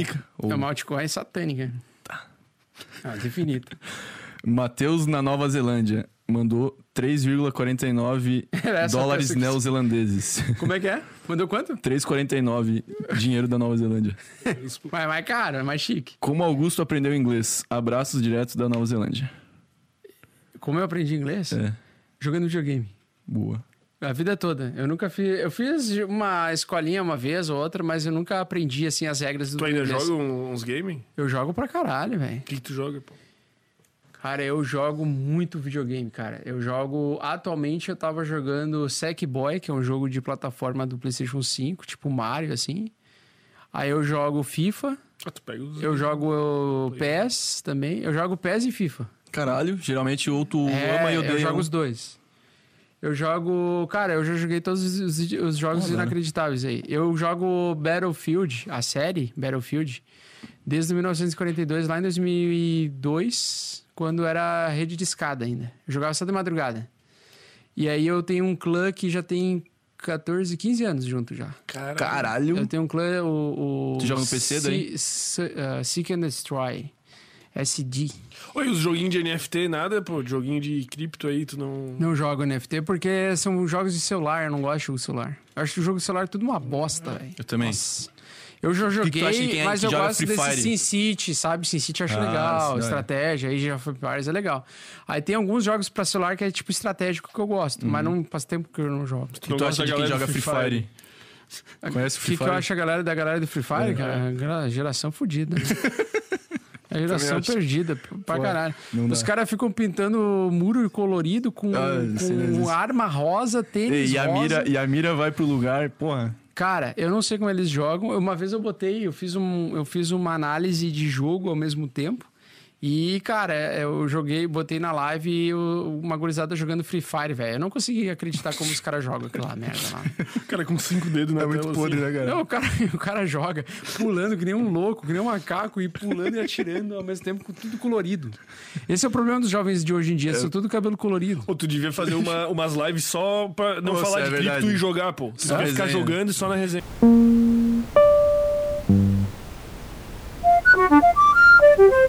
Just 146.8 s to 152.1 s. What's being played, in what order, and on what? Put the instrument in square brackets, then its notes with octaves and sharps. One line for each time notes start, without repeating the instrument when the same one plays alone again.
[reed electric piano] A#3
D5
G2
[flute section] F5
F#6
F#4
D4
F5
D6
F6
D5
G4
C5